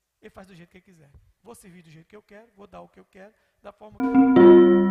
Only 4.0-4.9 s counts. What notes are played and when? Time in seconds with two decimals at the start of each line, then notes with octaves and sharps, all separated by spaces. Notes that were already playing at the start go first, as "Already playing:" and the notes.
Already playing: C4
4.15 C4
4.36 G3 F4